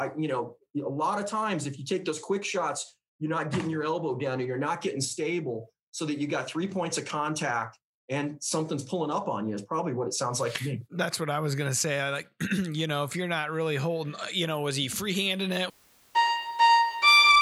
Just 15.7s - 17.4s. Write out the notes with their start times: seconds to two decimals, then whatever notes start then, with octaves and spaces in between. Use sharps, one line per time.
16.16 A#5
16.60 A#5
17.04 D6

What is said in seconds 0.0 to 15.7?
I, you know, a lot of times if you take those quick shots, you're not getting your elbow down and you're not getting stable, so that you got three points of contact and something's pulling up on you is probably what it sounds like to me. That's what I was going to say. I like, you know, if you're not really holding, you know, was he freehanding it?